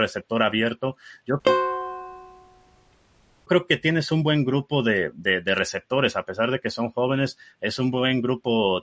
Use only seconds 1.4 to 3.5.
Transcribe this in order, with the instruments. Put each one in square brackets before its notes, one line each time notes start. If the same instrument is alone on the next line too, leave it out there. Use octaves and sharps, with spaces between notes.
[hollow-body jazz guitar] F#4 C5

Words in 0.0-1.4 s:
receptor abierto. Yo